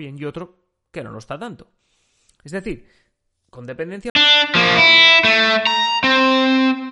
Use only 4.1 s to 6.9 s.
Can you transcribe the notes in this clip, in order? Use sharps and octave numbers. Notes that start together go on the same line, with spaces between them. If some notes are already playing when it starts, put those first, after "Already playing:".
D4
F3 A#3
E4
A3
A#5
C4